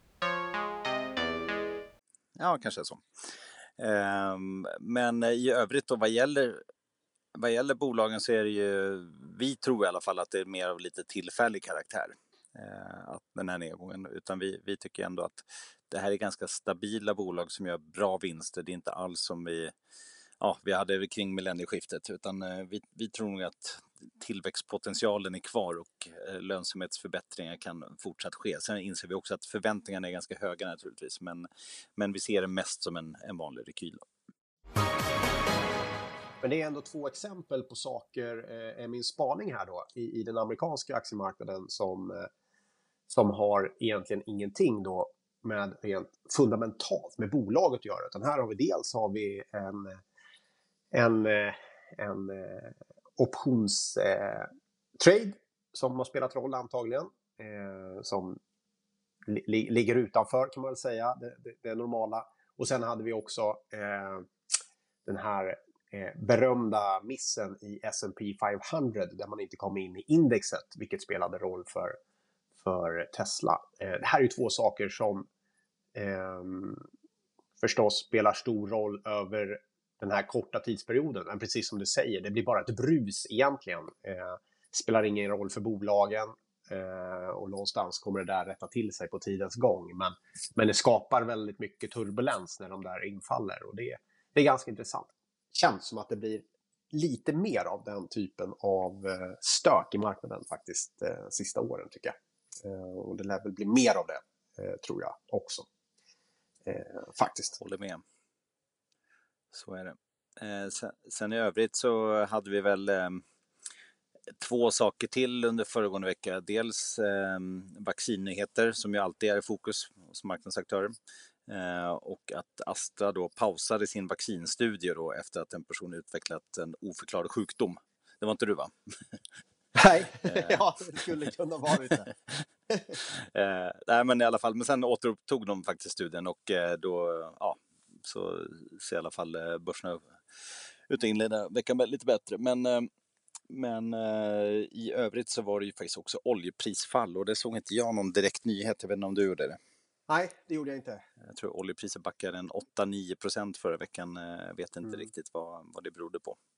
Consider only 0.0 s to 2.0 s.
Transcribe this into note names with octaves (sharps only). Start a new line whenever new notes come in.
F3 C#5
G#3
C3 D#5
E2 D5
G#3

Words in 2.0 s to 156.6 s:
Ja, kanske är så. Ehm, Men i övrigt då vad gäller, vad gäller bolagen så är det ju, vi tror i alla fall att det är mer av lite tillfällig karaktär. eh, Att den här nedgången, utan vi, vi tycker ändå att det här är ganska stabila bolag som gör bra vinster. Det är inte alls som vi, ja, vi hade kring millennieskiftet, utan eh, vi, vi tror nog att tillväxtpotentialen är kvar och eh, lönsamhetsförbättringar kan fortsatt ske. Sen inser vi också att förväntningarna är ganska höga naturligtvis, men, men vi ser det mest som en, en vanlig rekyl. Men det är ändå två exempel på saker, eh, är min spaning här då, i, i den amerikanska aktiemarknaden som, eh, som har egentligen ingenting då med rent fundamentalt med bolaget att göra. Utan här har vi dels har vi en, en, eh, en eh, optionstrade eh, som har spelat roll antagligen. som li ligger utanför kan man väl säga, det, det, det normala. Och sen hade vi också eh, den här Eh, berömda missen i S&P 500 där man inte kom in i indexet, vilket spelade roll för, för Tesla. Eh, det här är ju två saker som ehm, förstås spelar stor roll över den här korta tidsperioden. Men precis som du säger, det blir bara ett brus egentligen. Eh, spelar ingen roll för bolagen. Eh, och någonstans kommer det där rätta till sig på tidens gång. Men, men det skapar väldigt mycket turbulens när de där infaller och det, det är ganska intressant. Känns som att det blir lite mer av den typen av eh, stök i marknaden faktiskt eh, sista åren tycker jag. Eh, och det lär väl bli mer av det, tror jag också. Faktiskt. Håller med. Så är det. Sen, sen i övrigt så hade vi väl ehm, två saker till under föregående vecka. Dels eh, vaccinnyheter som ju alltid är i fokus hos marknadsaktörer. Eh, och att Astra då pausade sin vaccinstudie då efter att en person utvecklat en oförklarad sjukdom. Det var inte du va? Nej, eh. ja det skulle kunna varit det. eh, nej men i alla fall, men sen återupptog de faktiskt studien och då, ja, så ser i alla fall börserna ut att inleda veckan lite bättre. Men men eh, i övrigt så var det ju faktiskt också oljeprisfall och det såg inte jag någon direkt nyhet. Jag vet inte om du gjorde det? Nej, det gjorde jag inte. Jag tror oljepriset backade en 8-9 procent förra veckan. Jag eh, vet inte mm. riktigt vad, vad det berodde på.